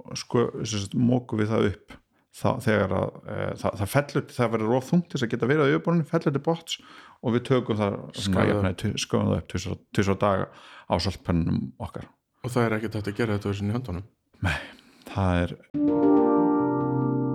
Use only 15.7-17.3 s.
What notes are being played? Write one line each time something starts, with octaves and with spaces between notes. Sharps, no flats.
D3 D4
F4 A#4
D3
D4 G4
A#3 F4 A#4
F3
C3
C3
A#3